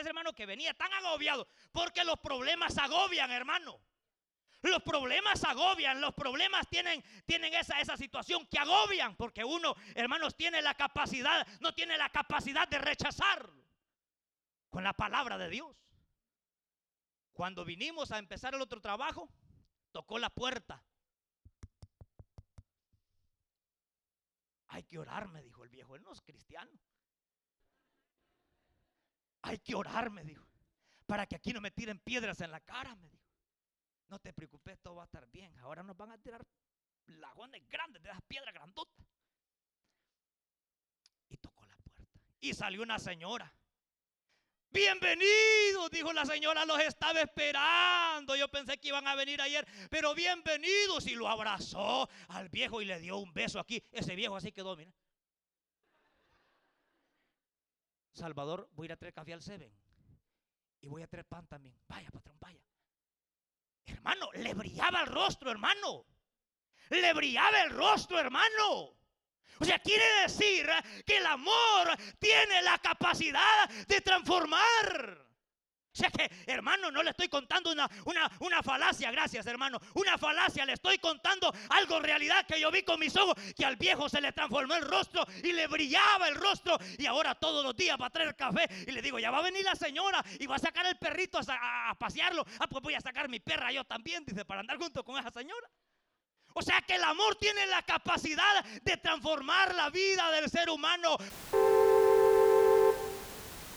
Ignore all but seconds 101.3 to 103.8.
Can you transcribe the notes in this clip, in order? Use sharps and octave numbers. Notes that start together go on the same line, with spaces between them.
G4 A4 C5